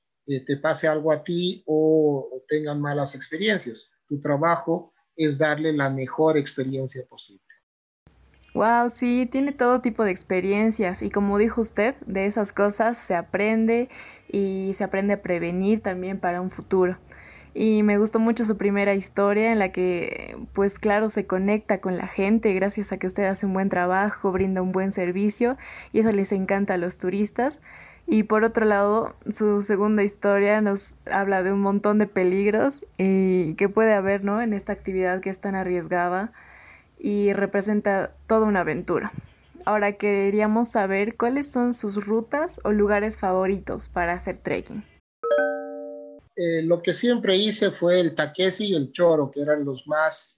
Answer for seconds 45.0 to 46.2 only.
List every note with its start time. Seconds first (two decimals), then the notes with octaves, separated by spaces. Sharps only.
45.23 A#4
45.31 D5
45.38 C#4